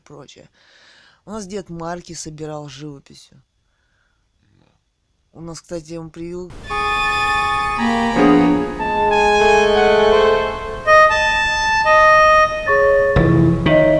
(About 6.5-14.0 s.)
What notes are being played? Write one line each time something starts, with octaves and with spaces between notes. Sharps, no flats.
G#4 C#6 A6 D#7
A#3 G4 G#5 A#5 B5
F3 B3 D4 G#4 C#5
G#3 A5
G#5
A3
F#5
C5
D#5
A5
D#5
G#4 C#5 C#6 A6
F1 E3
D#3 C#5 D#5 E5 B6